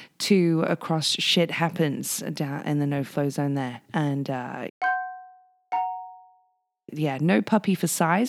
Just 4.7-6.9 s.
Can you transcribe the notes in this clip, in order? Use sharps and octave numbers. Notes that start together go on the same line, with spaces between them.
F#5 C6 G6
F#5 A#5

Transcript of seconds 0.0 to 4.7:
to across shit happens down in the no flow zone there. And uh,